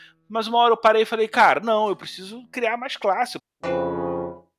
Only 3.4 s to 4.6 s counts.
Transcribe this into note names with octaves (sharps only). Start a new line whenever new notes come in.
F2 C#3 E3 C4 B4